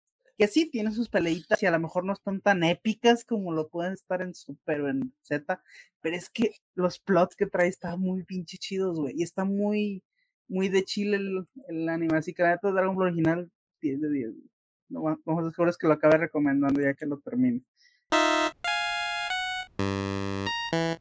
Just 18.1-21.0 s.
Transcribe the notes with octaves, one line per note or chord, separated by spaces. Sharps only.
D#4 F4 E5
F5 G#5
F#5
G2
A#5
E3